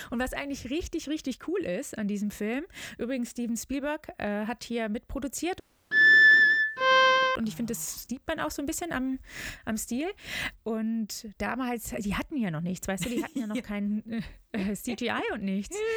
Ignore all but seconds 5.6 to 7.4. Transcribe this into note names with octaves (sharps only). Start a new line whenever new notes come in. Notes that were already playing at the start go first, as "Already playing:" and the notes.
A6
C5